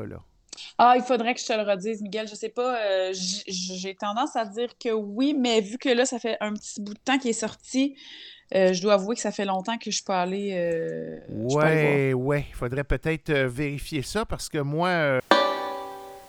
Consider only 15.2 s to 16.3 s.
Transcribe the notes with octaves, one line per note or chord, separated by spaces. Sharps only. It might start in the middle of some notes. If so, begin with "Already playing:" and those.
C#4 G4 B4 D5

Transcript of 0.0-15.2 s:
Là. Ah, il faudrait que je te le redise, Miguel. Je sais pas. euh, j'ai tendance à dire que oui, mais vu que là, ça fait un petit bout de temps qu'il est sorti, euh, je dois avouer que ça fait longtemps que je suis pas allée. euh, Ouais, ouais, il faudrait peut-être euh, vérifier ça parce que moi,